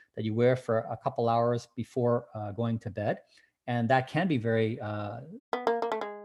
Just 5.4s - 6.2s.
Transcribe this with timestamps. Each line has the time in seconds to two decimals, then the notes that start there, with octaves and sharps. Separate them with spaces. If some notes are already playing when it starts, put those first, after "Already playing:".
5.53 B3
5.67 A#3
5.82 A#3
5.92 A3
6.01 G#3